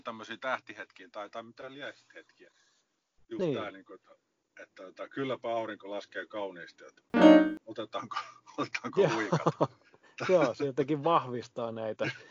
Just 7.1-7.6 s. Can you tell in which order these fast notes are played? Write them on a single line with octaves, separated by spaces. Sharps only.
A#3 D4 F#3 D#4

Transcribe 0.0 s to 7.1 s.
tämmöisiä tähtihetkiä tai, tai mitä hetkiä. Just niin. tämä, niin kuin, että, että, että, kylläpä aurinko laskee kauniisti, että